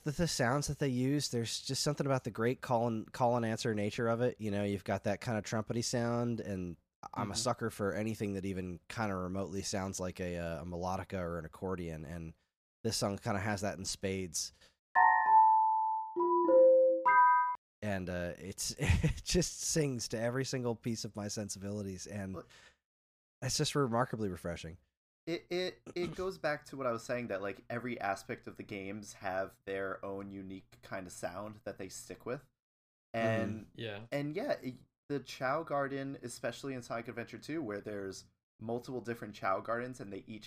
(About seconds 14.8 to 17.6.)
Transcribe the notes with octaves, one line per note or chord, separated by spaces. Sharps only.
F#5 A5 A#5 C6 A6 A#6
A5 B5
F4 B5
E4 C5
B5 D#6 G6 C7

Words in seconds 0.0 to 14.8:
the, the sounds that they use. There's just something about the great call and call and answer nature of it. You know, you've got that kind of trumpety sound, and I'm a Mhm. sucker for anything that even kind of remotely sounds like a, uh, a melodica or an accordion. And this song kind of has that in spades.